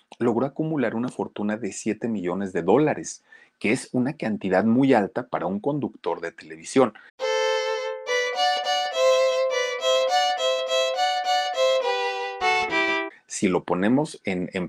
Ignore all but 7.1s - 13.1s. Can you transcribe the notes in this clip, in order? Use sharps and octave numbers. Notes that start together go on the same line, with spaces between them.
A4 C5
B4 D5
D5 F#5
D5 F#5
C5 E5
B4 D5
C5 E5
D5 F#5
C5 E5
C5 E5
D5 F#5
D5 F#5
C5 E5
G4 B4
F#4 A4
E4 G4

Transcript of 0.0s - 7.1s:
logró acumular una fortuna de 7 millones de dólares, que es una cantidad muy alta para un conductor de televisión.